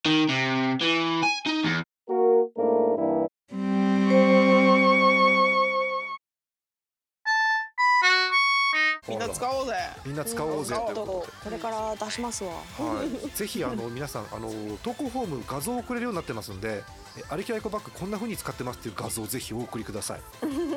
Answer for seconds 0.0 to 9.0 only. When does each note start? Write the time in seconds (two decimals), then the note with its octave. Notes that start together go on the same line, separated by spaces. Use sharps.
0.06 D#3
0.29 C3
0.81 E3
1.23 G#5
1.46 D#4
1.63 E2
2.09 A#3 F#4 A#4
2.58 G#2 A3 A#3 D4 E4 A#4
2.98 G2 E3 G3 A#3 D4 E4
3.54 G3 C4
4.10 C5 C#6
7.26 A5
7.78 B5
8.02 F#4
8.31 C#6
8.73 D#4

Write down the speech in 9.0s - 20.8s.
みんな使おうぜ。みんな使おうぜ。といことこれから出しますわ。はい。ぜひあの皆さんあの投稿フォーム画像を送れるようになってますんで歩きアイコバッグこんなふうに使ってますっていう画像をぜひお送りください。